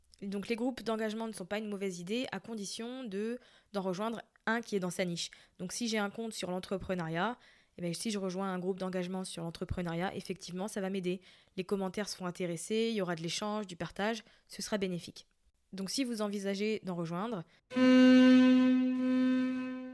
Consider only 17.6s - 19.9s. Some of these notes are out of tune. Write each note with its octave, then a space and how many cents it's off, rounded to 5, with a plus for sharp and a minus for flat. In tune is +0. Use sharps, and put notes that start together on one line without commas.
C4 -45
C4 -35